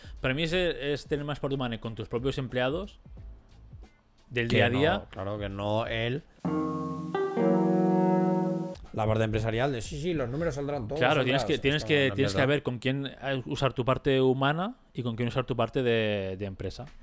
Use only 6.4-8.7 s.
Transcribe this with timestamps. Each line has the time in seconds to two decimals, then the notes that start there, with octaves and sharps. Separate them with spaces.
6.45 F2 D#3
7.15 G4
7.37 E3 F#3 A#3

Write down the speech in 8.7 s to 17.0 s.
la parte empresarial de sí, sí, los números saldrán todos. Claro, tienes saldrá". que, tienes Es que, tienes que ver con quién eh, usar tu parte humana y con quién usar tu parte de, de empresa.